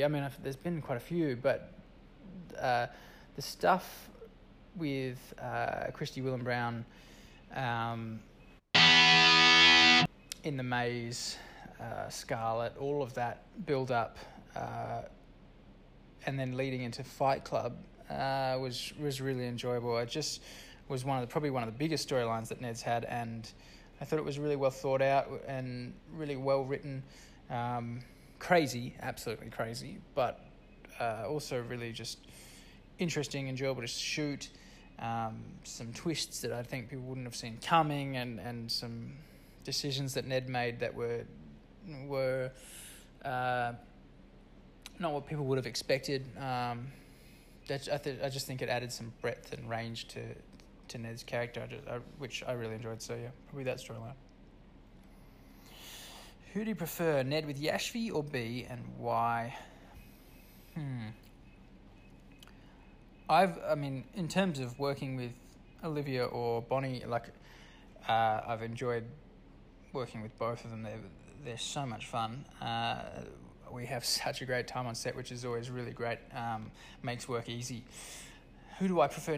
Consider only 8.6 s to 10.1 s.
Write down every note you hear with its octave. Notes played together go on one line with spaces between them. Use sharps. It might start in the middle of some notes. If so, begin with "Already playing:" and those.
E2 B3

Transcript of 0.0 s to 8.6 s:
I mean, there's been quite a few, but uh, the stuff with uh, Christie Whelan Browne um,